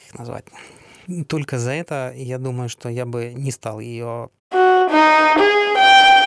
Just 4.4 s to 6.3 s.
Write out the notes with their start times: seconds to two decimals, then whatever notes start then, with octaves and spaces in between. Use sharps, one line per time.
4.53 F#4
4.90 D#4
5.39 G#4
5.78 G5